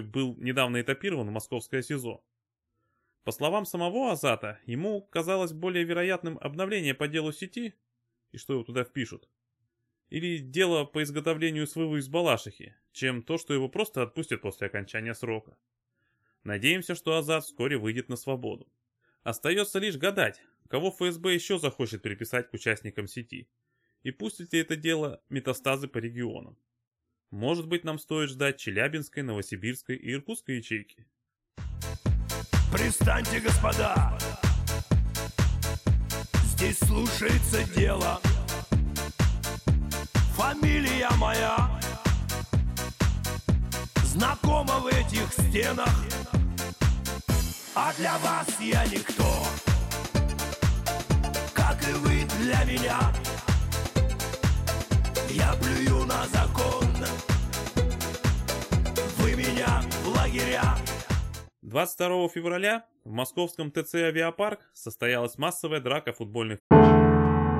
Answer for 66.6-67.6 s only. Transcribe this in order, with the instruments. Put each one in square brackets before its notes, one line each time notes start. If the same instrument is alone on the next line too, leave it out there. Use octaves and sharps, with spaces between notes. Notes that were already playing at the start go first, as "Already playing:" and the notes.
[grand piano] E2 D3 A3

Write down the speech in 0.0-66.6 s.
был недавно этапирован в московское СИЗО. По словам самого Азата, ему казалось более вероятным обновление по делу сети, и что его туда впишут, или дело по изготовлению СВВ из Балашихи, чем то, что его просто отпустят после окончания срока. Надеемся, что Азат вскоре выйдет на свободу. Остается лишь гадать, кого ФСБ еще захочет приписать к участникам сети– и пустит ли это дело метастазы по регионам. Может быть, нам стоит ждать Челябинской, Новосибирской и Иркутской ячейки. Пристаньте, господа! Здесь слушается дело. Фамилия моя знакома в этих стенах. А для вас я никто, как и вы для меня. 22 февраля в московском ТЦ «Авиапарк» состоялась массовая драка футбольных